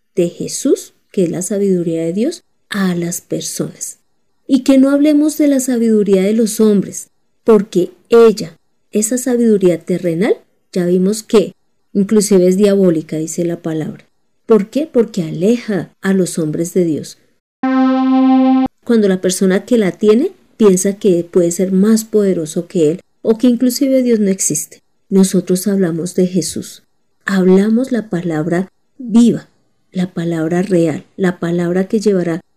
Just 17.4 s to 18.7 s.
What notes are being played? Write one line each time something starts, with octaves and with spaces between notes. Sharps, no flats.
C4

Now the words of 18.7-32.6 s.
cuando la persona que la tiene piensa que puede ser más poderoso que él o que inclusive Dios no existe. Nosotros hablamos de Jesús, hablamos la palabra viva, la palabra real, la palabra que llevará